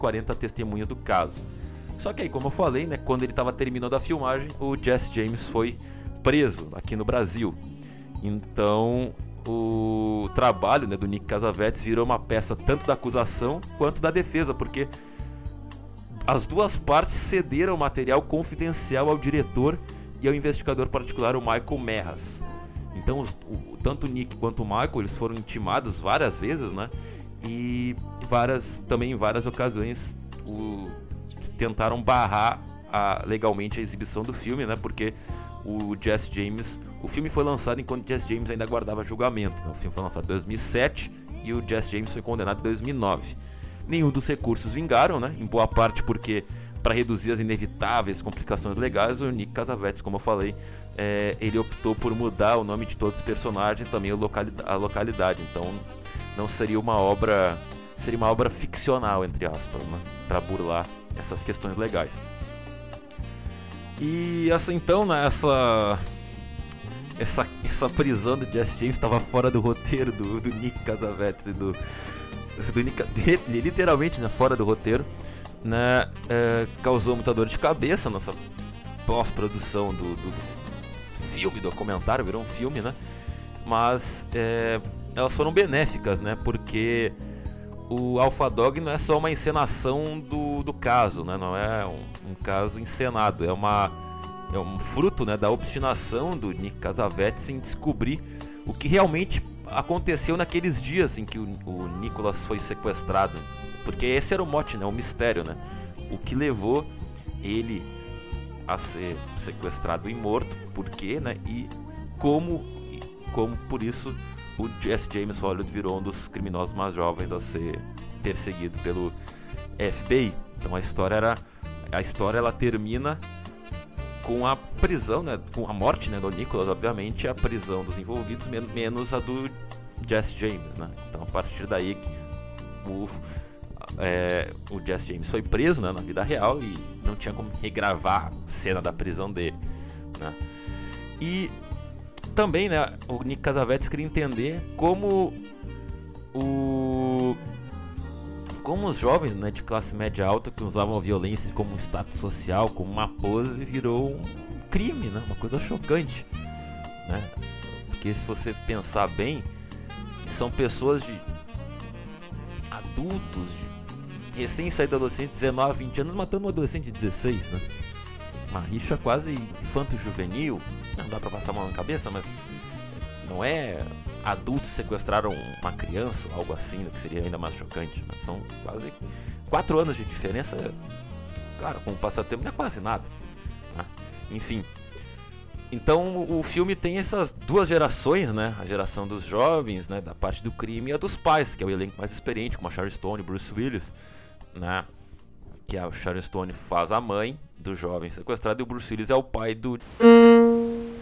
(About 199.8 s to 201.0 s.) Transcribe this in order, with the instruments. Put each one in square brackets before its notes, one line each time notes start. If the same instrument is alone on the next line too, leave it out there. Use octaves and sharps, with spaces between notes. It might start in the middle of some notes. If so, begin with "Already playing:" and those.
[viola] A#3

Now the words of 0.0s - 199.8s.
40 testemunhas do caso. Só que aí, como eu falei, né, quando ele estava terminando a filmagem, o Jesse James foi preso aqui no Brasil. Então o trabalho né, do Nick Casavetes virou uma peça tanto da acusação quanto da defesa, porque as duas partes cederam material confidencial ao diretor e ao investigador particular, o Michael Merras. Então, os, o, tanto o Nick quanto o Michael eles foram intimados várias vezes, né? E várias, também em várias ocasiões o, tentaram barrar a, legalmente a exibição do filme, né? Porque o Jesse James. O filme foi lançado enquanto Jesse James ainda aguardava julgamento. Né? O filme foi lançado em 2007 e o Jesse James foi condenado em 2009. Nenhum dos recursos vingaram, né? Em boa parte porque para reduzir as inevitáveis complicações legais, o Nick Casavetes, como eu falei, é, ele optou por mudar o nome de todos os personagens e também a localidade. Então, não seria uma obra, seria uma obra ficcional entre aspas, né? Para burlar essas questões legais. E essa então, né, essa essa, essa prisão do Jesse James estava fora do roteiro do, do Nick Casavetes e do, do Nick, literalmente né, fora do roteiro, né, é, causou muita dor de cabeça nessa pós-produção do, do filme, documentário, virou um filme, né? Mas é, elas foram benéficas, né? Porque o Alpha Dog não é só uma encenação do, do caso, né? Não é um, um caso encenado, é uma é um fruto, né, da obstinação do Nick Casavetes em descobrir o que realmente aconteceu naqueles dias em que o, o Nicholas foi sequestrado, porque esse era o mote, né, o mistério, né? O que levou ele a ser sequestrado e morto, por quê, né? E como como por isso o Jesse James Hollywood virou um dos criminosos mais jovens a ser perseguido pelo FBI. Então a história era a história ela termina com a prisão, né, com a morte né, do Nicholas, obviamente, a prisão dos envolvidos, men menos a do Jesse James. Né? Então, a partir daí, o, é, o James foi preso né, na vida real e não tinha como regravar a cena da prisão dele. Né? E também né, o Nick Casavetes queria entender como o como os jovens né, de classe média alta que usavam a violência como um status social, como uma pose, virou um crime, né? uma coisa chocante. Né? Porque se você pensar bem, são pessoas de adultos, de recém saído adolescente, 19, 20 anos, matando um adolescente de 16, né? Uma rixa quase infanto-juvenil. Não dá pra passar a mão na cabeça, mas não é adultos sequestraram uma criança, algo assim, que seria ainda mais chocante. Mas são quase quatro anos de diferença. Cara, com o passatempo não é quase nada. Né? Enfim. Então o filme tem essas duas gerações, né? A geração dos jovens, né? Da parte do crime e a dos pais, que é o elenco mais experiente, como a Sharon Stone Bruce Willis, né? Que a Sharon Stone faz a mãe do jovem sequestrado e o Bruce Willis é o pai do